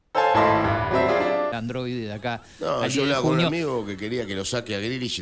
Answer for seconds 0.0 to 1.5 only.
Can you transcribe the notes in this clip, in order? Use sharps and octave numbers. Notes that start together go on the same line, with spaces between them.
A4 C5 C#5 F5 G#5 A5
G#1 A2 E4 D#5 A5 C6
D#1 G2
F#3 G3 C4 E5
F4 G#4 D5
D4